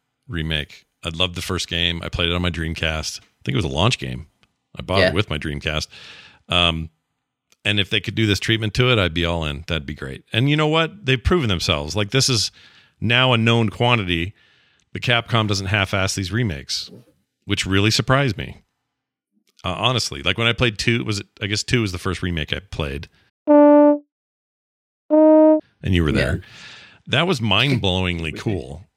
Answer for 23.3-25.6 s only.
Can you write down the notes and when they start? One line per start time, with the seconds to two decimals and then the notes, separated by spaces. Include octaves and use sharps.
23.48 D4
25.11 D#4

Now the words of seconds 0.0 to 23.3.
remake. I loved the first game. I played it on my Dreamcast. I think it was a launch game. I bought Yeah. it with my Dreamcast. Um, and if they could do this treatment to it, I'd be all in. That'd be great. And you know what? They've proven themselves. Like this is now a known quantity. But Capcom doesn't half-ass these remakes, which really surprised me. Uh, honestly, like when I played two, was it? I guess two was the first remake I played,